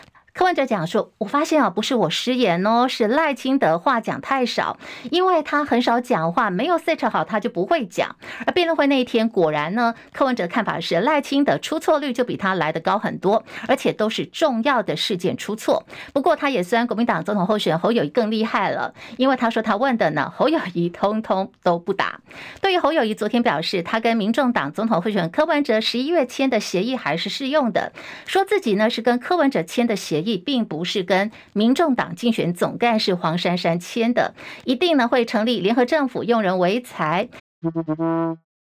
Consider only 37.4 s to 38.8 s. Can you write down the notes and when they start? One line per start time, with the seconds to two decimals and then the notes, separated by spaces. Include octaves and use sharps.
37.63 E3
37.75 E3
37.87 D#3
37.98 E3